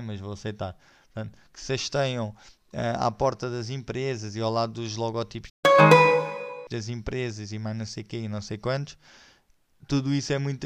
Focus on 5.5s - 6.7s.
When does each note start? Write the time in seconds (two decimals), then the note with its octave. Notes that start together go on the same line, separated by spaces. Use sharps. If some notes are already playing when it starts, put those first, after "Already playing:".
5.65 C#5
5.78 D#3 G#3
5.91 B4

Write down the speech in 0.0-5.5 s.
mas vou aceitar. Portanto, que se hasteiam uh, à porta das empresas e ao lado dos logotipos